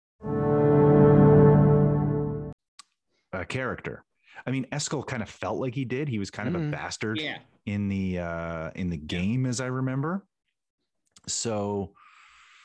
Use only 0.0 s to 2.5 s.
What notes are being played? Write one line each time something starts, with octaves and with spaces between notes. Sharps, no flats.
F#1 C2 A2 D3 A3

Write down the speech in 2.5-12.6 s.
a character. I mean, Eskel kind of felt like he did. He was kind of a Mhm. bastard yeah, in the uh in the game as i remember so